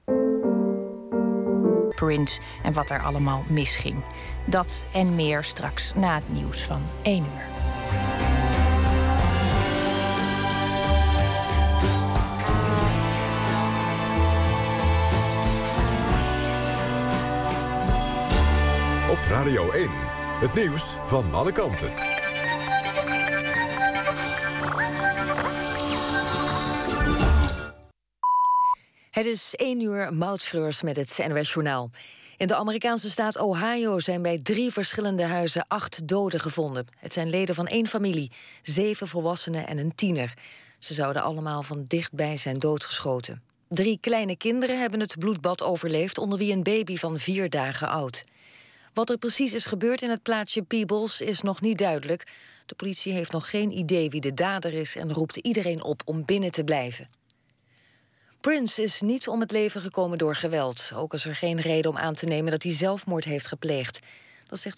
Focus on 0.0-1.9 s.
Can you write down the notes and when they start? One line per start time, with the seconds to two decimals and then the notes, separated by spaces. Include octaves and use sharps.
0.08 A3 C4
0.43 G3 A#3
1.12 G3 A#3
1.46 G3 A#3
1.64 F3 A3